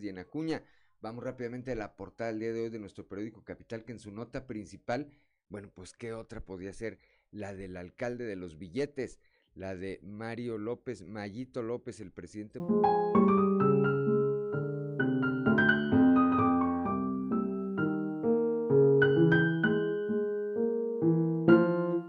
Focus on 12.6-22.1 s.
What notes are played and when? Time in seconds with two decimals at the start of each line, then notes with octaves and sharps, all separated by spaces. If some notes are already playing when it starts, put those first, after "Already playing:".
Already playing: F3
12.68 G#3
12.84 G#5
13.15 G3 C#6
13.28 D6
13.37 D#6
13.60 C#3 E6
13.84 F6
14.06 G#3
14.53 D3 F6
14.99 C3 F#6
15.22 F6
15.46 D2 F6
15.58 G6
15.69 F#6
15.92 F2
16.16 D#6
16.32 D#6
16.38 F2 D6
16.61 C#6
16.85 C2 D6
17.31 G3 E6
17.78 D#3 F6
18.23 A#3
18.70 C#3
19.02 F#6
19.16 E3
19.32 G6
19.63 G#3 F#6
20.09 G#3
20.56 A#3
21.02 E3
21.48 F3 F6